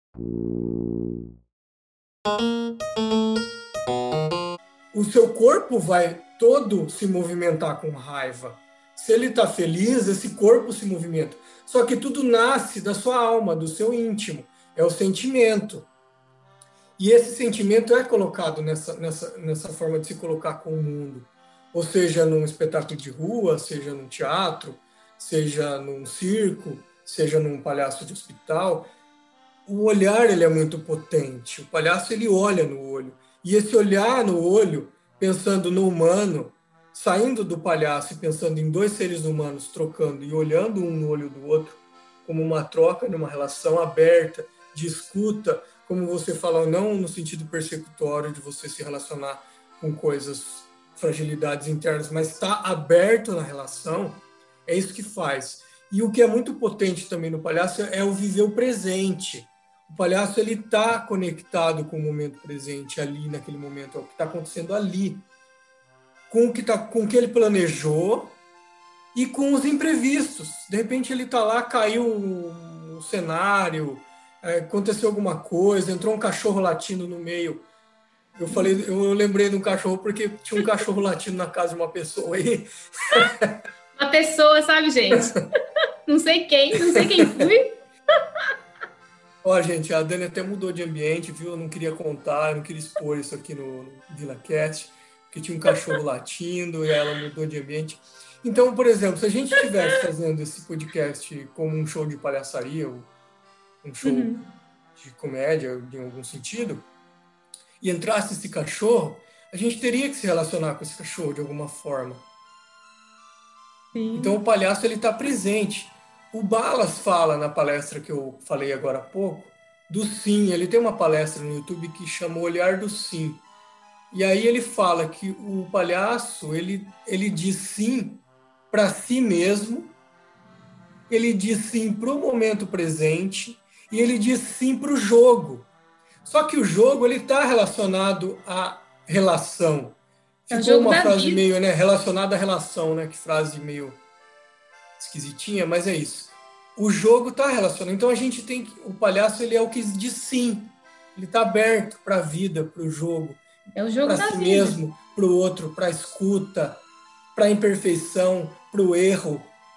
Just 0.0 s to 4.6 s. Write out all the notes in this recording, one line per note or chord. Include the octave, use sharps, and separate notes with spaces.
A#1
G#3
A#3
D#5
A3
A3
A#4
D#5
B2
D#3
F3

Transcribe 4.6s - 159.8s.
O seu corpo vai todo se movimentar com raiva. Se ele está feliz, esse corpo se movimenta. Só que tudo nasce da sua alma, do seu íntimo. É o sentimento. E esse sentimento é colocado nessa, nessa, nessa forma de se colocar com o mundo ou seja num espetáculo de rua, seja num teatro, seja num circo, seja num palhaço de hospital, o olhar ele é muito potente. O palhaço ele olha no olho e esse olhar no olho, pensando no humano, saindo do palhaço e pensando em dois seres humanos trocando e olhando um no olho do outro, como uma troca numa relação aberta de escuta, como você fala, não no sentido persecutório de você se relacionar com coisas fragilidades internas, mas está aberto na relação, é isso que faz. E o que é muito potente também no palhaço é o viver o presente. O palhaço ele está conectado com o momento presente ali naquele momento, é o que está acontecendo ali, com o que tá, com o que ele planejou e com os imprevistos. De repente ele está lá, caiu o cenário, é, aconteceu alguma coisa, entrou um cachorro latindo no meio eu falei, eu lembrei de um cachorro porque tinha um cachorro latindo na casa de uma pessoa aí. Uma pessoa, sabe, gente? Não sei quem, não sei quem fui. Ó, gente, a Dani até mudou de ambiente, viu? Eu não queria contar, eu não queria expor isso aqui no, no VilaCast, porque tinha um cachorro latindo e ela mudou de ambiente. Então, por exemplo, se a gente estivesse fazendo esse podcast como um show de palhaçaria, um show uhum. de comédia, em algum sentido, e entrasse esse cachorro, a gente teria que se relacionar com esse cachorro de alguma forma. Sim. Então o palhaço ele está presente. O Balas fala na palestra que eu falei agora há pouco do sim. Ele tem uma palestra no YouTube que chama Olhar do Sim. E aí ele fala que o palhaço ele ele diz sim para si mesmo, ele diz sim para o momento presente e ele diz sim para o jogo. Só que o jogo ele está relacionado à relação. É Ficou uma frase vida. meio né, relacionada à relação, né? Que frase meio esquisitinha, mas é isso. O jogo está relacionado. Então a gente tem que. O palhaço ele é o que diz sim. Ele está aberto para a vida, para o jogo. É o jogo para si vida. mesmo, para o outro, para a escuta, para a imperfeição, para o erro,